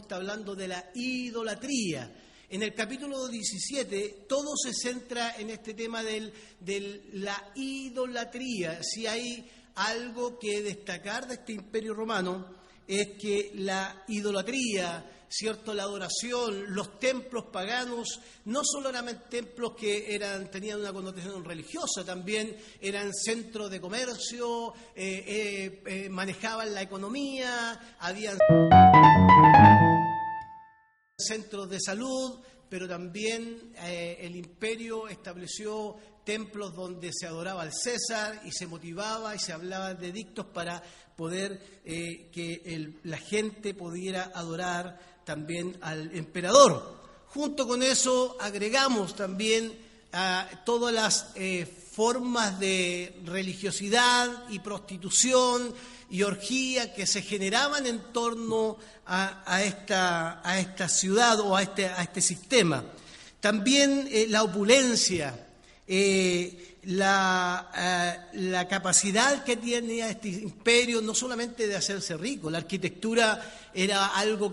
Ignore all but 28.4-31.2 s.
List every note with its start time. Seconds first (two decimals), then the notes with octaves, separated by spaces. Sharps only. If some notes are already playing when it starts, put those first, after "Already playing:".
Already playing: D#5
28.49 E3
28.71 F#2 F#5
28.93 D#3 B5
29.03 A5
29.15 F#2
29.29 B5
29.36 D#3
29.44 A5
29.54 G#2 G#5
29.64 A5
29.79 E3